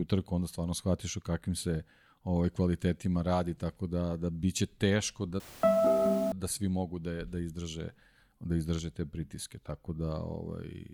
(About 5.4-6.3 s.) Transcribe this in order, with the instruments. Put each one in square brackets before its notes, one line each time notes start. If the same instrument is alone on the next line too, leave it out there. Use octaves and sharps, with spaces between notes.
[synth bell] G3 [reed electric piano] E5
[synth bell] C4 G4
G3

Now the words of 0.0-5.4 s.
u trku onda stvarno shvatiš o kakvim se ovaj, kvalitetima radi, tako da, da biće teško da,